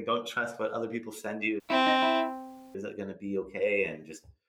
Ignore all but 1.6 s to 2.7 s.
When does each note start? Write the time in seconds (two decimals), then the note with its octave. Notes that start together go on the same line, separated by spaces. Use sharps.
1.70 C4 E4
1.87 D#4
2.02 E4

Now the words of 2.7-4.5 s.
Is it going to be okay? And just